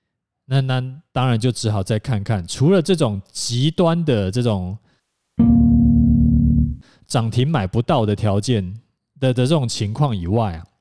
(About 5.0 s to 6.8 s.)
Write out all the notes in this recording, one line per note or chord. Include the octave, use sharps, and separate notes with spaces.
D1 C2 A#3